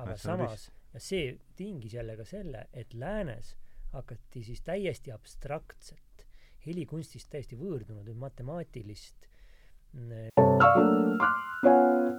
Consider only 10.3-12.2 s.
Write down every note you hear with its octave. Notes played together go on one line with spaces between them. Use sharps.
G2 C3 A4 C#5 A5
D5 F5 C#6 E6 F6
F#3 A3 A#3 D4 F#4 A#4
C6 D6 F6 F#6
B3 C#4 F4 C#5 F#5 G#5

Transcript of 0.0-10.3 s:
aga samas, ja see tingis jälle ka selle, et läänes hakati siis täiesti abstraktset, helikunstist täiesti võõrdunud matemaatilist